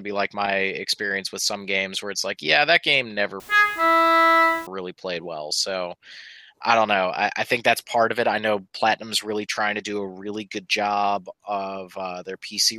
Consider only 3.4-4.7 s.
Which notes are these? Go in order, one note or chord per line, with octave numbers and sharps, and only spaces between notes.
G#4
E4